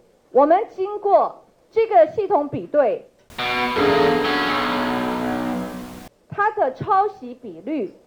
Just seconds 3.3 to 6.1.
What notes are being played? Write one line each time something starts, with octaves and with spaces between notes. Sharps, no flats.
B2
E2 A#3 D4 G#4 A4
F#3 C#4
B1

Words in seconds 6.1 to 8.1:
他的抄袭比率。